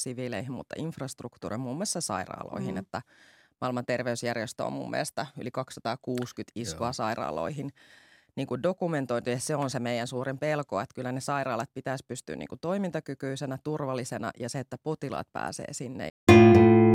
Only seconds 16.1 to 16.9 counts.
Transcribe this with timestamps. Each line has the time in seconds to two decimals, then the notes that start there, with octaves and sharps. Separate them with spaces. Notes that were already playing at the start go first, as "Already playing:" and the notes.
16.29 A2 F4
16.55 A2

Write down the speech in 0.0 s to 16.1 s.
siviileihin, mutta infrastruktuuri muun muassa sairaaloihin, mm. että maailman terveysjärjestö on mun mielestä yli 260 iskua Joo. sairaaloihin niin kuin dokumentoitu ja se on se meidän suurin pelko, että kyllä ne sairaalat pitäisi pystyä niin kuin toimintakykyisenä, turvallisena ja se, että potilaat pääsee sinne.